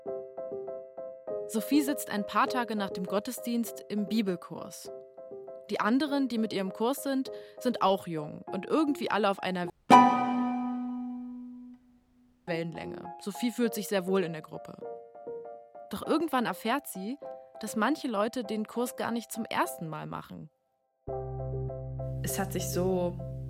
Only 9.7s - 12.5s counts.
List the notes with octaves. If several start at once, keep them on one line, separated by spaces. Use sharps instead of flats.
B3 G5 B5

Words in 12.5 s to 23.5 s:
Wellenlänge. Sophie fühlt sich sehr wohl in der Gruppe. Doch irgendwann erfährt sie, dass manche Leute den Kurs gar nicht zum ersten Mal machen. Es hat sich so